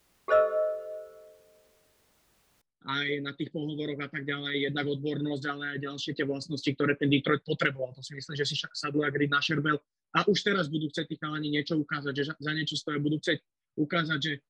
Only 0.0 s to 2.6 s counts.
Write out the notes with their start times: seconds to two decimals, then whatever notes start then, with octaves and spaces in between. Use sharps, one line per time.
0.28 G4 A4 C5 D#5 E6